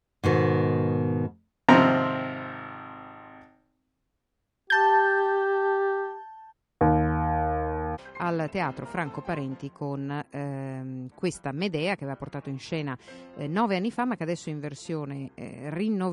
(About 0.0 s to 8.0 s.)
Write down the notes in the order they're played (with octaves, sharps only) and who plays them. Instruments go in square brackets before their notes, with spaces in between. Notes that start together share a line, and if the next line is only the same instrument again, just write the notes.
[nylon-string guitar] G#2 B2 D#3
[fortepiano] G#1 C3 F3 C4 A#5
[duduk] G4 [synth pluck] A5 G6
[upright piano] D#2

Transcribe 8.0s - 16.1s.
al Teatro Franco Parenti con ehm, questa Medea che aveva portato in scena eh, nove anni fa ma che adesso in versione eh,